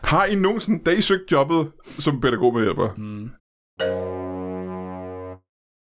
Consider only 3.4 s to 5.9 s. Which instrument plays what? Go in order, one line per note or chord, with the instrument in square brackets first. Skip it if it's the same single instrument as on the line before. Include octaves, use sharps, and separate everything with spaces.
[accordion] F#2 [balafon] A#4 C5 D#5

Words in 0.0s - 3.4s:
Har I nogensinde, da I søgte jobbet som pædagogmedhjælper, mm.